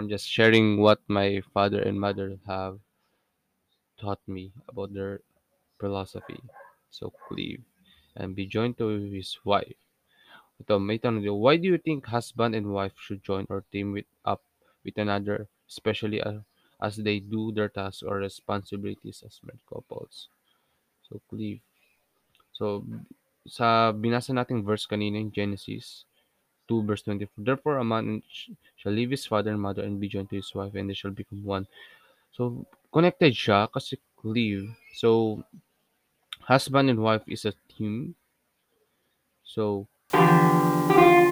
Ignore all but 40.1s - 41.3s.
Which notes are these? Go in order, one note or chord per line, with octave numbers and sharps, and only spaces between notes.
E2 D3 F3 G4
G4
F4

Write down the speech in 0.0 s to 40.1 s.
I'm just sharing what my father and mother have taught me about their philosophy. So, cleave and be joined to his wife. Why do you think husband and wife should join or team with up with another, especially as they do their tasks or responsibilities as married couples? So, cleave. So, sa binasa nating verse kanina in Genesis 2 verse 24, Therefore a man sh- shall leave his father and mother and be joined to his wife and they shall become one. So, connected siya kasi cleave. So, husband and wife is a team. So,